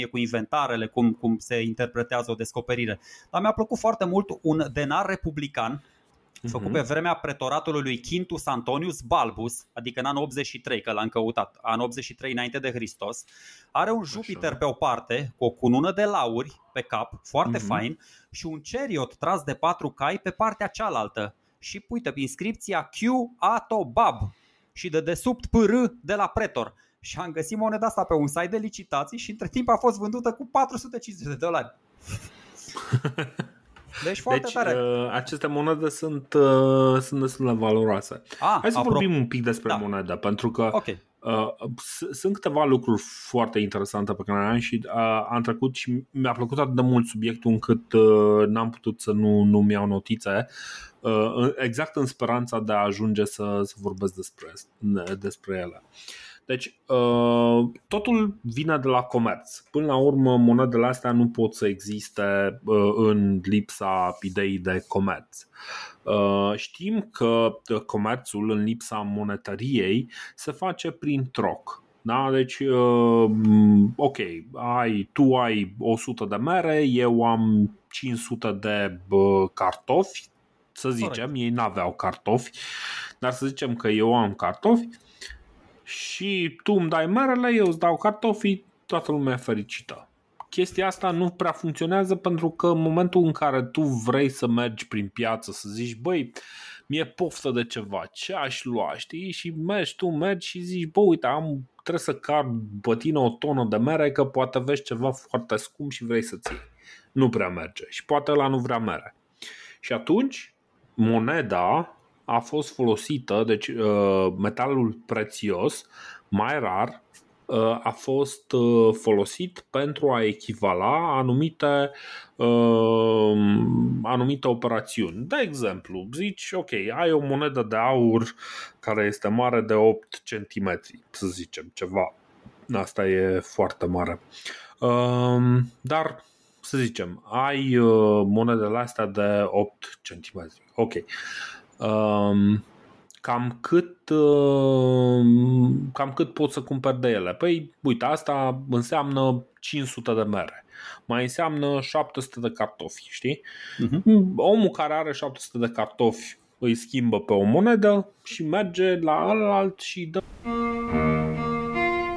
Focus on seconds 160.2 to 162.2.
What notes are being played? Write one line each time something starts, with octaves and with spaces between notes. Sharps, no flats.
A#3
D#2
A#3
F4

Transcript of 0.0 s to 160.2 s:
e cu inventarele, cum, cum se interpretează o descoperire, dar mi-a plăcut foarte mult un denar republican uh-huh. făcut pe vremea pretoratului lui Quintus Antonius Balbus, adică în anul 83, că l-am căutat, anul 83 înainte de Hristos. Are un Jupiter Așa. pe o parte, cu o cunună de lauri pe cap, foarte uh-huh. fain, și un chariot tras de patru cai pe partea cealaltă. Și uite, inscripția Q Ato Bab și de desubt PR de la pretor. Și am găsit moneda asta pe un site de licitații și între timp a fost vândută cu 450 de dolari. Deci foarte deci, tare. Uh, aceste monede sunt, uh, sunt destul de valoroase. Ah, Hai să apro- vorbim un pic despre da. monedă, pentru că okay. uh, sunt câteva lucruri foarte interesante pe care le-am și uh, am trecut și mi-a plăcut atât de mult subiectul încât uh, n-am putut să nu, nu-mi iau notițe. Uh, exact în speranța de a ajunge să, să vorbesc despre, despre ele. Uh, deci, uh, totul vine de la comerț. Până la urmă, monedele astea nu pot să existe uh, în lipsa ideii de comerț. Uh, știm că comerțul, în lipsa monetariei, se face prin troc. Da? Deci, ok, ai, tu ai 100 de mere, eu am 500 de cartofi, să zicem, Correct. ei n-aveau cartofi, dar să zicem că eu am cartofi și tu îmi dai merele, eu îți dau cartofii, toată lumea e fericită. Chestia asta nu prea funcționează pentru că în momentul în care tu vrei să mergi prin piață, să zici, băi, mi-e poftă de ceva, ce aș lua, știi? Și mergi, tu mergi și zici, bă, uite, am, trebuie să car pe tine o tonă de mere că poate vezi ceva foarte scump și vrei să ții. Nu prea merge și poate la nu vrea mere. Și atunci, moneda a fost folosită, deci uh, metalul prețios, mai rar, uh, a fost uh, folosit pentru a echivala anumite, anumite operațiuni. De exemplu, zici, ok, ai o monedă de aur care este mare de 8 cm, să zicem, ceva. Asta e foarte mare. Dar să zicem, ai monedele astea de 8 cm. Ok. Um, cam cât, uh, cam cât pot să cumpăr de ele? Păi, uite, asta înseamnă 500 de mere. Mai înseamnă 700 de cartofi, știi? Uh-huh. Omul care are 700 de cartofi îi schimbă pe o monedă și merge la alt și dă,